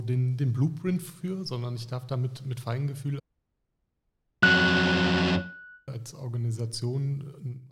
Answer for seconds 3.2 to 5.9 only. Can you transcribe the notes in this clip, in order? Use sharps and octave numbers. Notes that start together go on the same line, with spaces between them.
F2 F#3 F#6